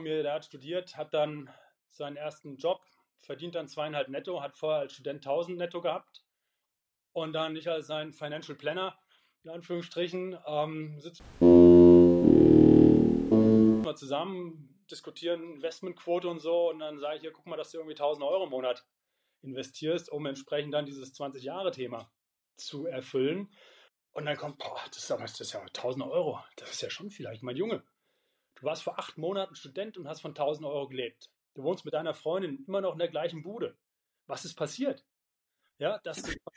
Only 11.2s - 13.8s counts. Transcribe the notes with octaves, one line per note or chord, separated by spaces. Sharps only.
F2
D#1
A2